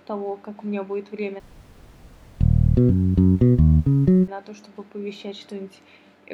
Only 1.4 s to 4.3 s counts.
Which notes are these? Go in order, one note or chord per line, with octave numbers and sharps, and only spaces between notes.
D#1
B2
F#2
F#2
B2
D#2
C#3
F#3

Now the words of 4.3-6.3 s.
на то, чтобы повещать что-нибудь и